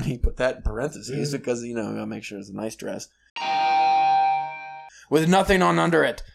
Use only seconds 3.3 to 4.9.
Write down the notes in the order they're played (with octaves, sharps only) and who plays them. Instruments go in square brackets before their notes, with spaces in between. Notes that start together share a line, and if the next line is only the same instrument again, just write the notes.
[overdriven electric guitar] G5 A#5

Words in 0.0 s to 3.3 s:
He put that in parentheses mm-hmm. because, you know, gotta make sure it's a nice dress.